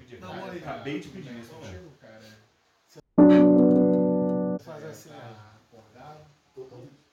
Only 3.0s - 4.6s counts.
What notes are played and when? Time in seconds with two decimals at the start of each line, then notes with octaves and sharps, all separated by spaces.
3.18 F#3 D4
3.37 B3
3.56 B3
3.75 B3